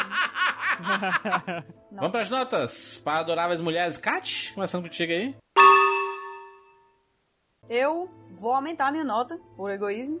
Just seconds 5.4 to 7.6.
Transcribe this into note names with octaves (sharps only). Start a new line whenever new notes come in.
G4 A#5 C#6 D#6 A6 E7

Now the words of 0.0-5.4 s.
Vamos pras notas para Adoráveis Mulheres. Kat, começando contigo aí.